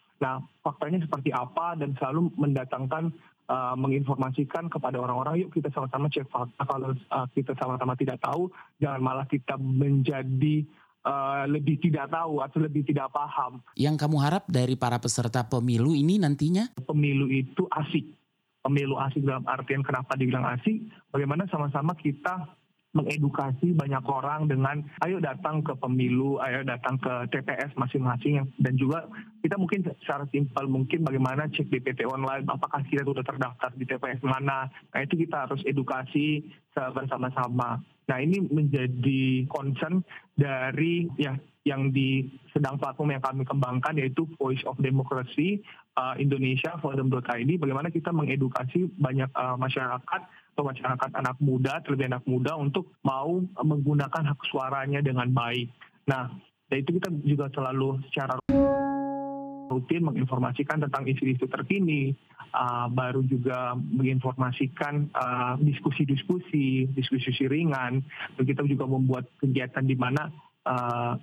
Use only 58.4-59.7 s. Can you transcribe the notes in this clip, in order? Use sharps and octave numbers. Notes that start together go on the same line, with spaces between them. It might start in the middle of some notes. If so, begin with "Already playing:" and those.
C#4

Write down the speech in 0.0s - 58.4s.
Nah, faktanya seperti apa dan selalu mendatangkan uh, menginformasikan kepada orang-orang yuk kita sama-sama cek fakta kalau uh, kita sama-sama tidak tahu jangan malah kita menjadi uh, lebih tidak tahu atau lebih tidak paham. Yang kamu harap dari para peserta pemilu ini nantinya? Pemilu itu asik. Pemilu asik dalam artian kenapa dibilang asik? Bagaimana sama-sama kita mengedukasi banyak orang dengan ayo datang ke pemilu, ayo datang ke TPS masing-masing dan juga kita mungkin secara simpel mungkin bagaimana cek DPT online apakah kita sudah terdaftar di TPS mana. Nah itu kita harus edukasi bersama-sama. Nah ini menjadi concern dari yang yang di sedang platform yang kami kembangkan yaitu Voice of Democracy uh, Indonesia Forum.id bagaimana kita mengedukasi banyak uh, masyarakat atau masyarakat anak muda, terlebih anak muda untuk mau menggunakan hak suaranya dengan baik. Nah, dan itu kita juga selalu secara